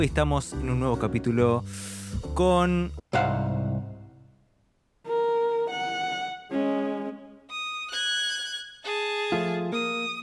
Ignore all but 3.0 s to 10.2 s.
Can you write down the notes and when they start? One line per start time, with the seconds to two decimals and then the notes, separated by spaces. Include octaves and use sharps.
3.13 C2 G#2 C5 F5 F#5
5.07 A#4
5.71 F#5
6.52 G#3 C#4
7.50 D#6
7.91 F#6 G#6
8.84 G#4 A5
9.32 F3 A3 F4
9.72 A#3 D#6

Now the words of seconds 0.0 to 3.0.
estamos en un nuevo capítulo con